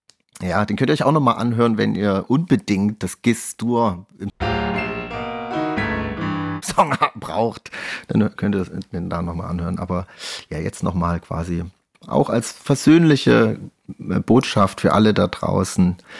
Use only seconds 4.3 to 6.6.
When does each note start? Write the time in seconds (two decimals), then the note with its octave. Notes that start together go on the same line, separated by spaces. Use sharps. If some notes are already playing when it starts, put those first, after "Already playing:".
4.40 D1 F#3 F4 G4
4.74 A#1 C7 E7
5.10 B2 A#3
5.51 D#3 D#4 E4 F#4
5.76 G1 C#2 A3 G#6 B6
6.17 G2 E3